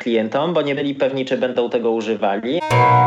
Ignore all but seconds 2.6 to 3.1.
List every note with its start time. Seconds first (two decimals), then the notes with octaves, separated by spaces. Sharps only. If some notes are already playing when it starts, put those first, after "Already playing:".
Already playing: D#4
2.71 B2 F#3 A#3